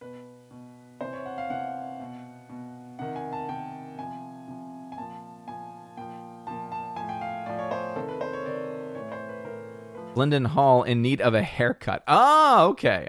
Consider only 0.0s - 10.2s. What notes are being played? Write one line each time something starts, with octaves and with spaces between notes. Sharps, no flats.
B2 B4
B2
C3 E3 C5
C#5
F#5
F5
C3 E3 F#5
B2
B2
C3 D#3 F#5
G#5
A5
C3 D#3 G5
C3 F3 G#5
C3 F3
G#5
A#2 F3 A5
A#2 F3 G#5
A#2 F3 G5
A#2 F3 A5
A5
A2 F3 G#5
G5
F5
A2 F3 D5
C#5
C5
C3 D#3 A4
B4
C5
C#5
C3 D#3 D5
A2 E3 C#5
C5
B4
A2 E3 A#4
A2 F3 B4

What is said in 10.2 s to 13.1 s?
Lyndon Hall in need of a haircut. Oh, okay.